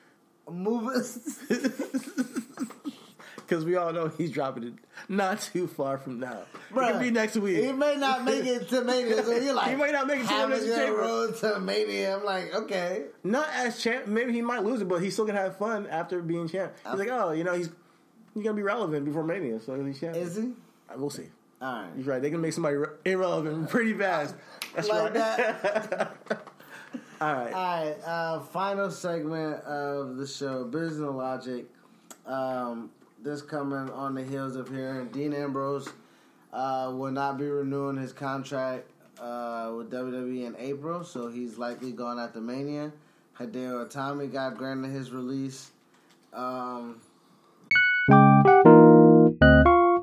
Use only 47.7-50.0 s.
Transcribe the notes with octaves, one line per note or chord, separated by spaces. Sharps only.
F#6 C#7
C#3 G#3 G5 D6
G4 F#5
E3 A#3 D#4 F4 A#4
D2 C4 D#5 F#6
F4 F5 C#6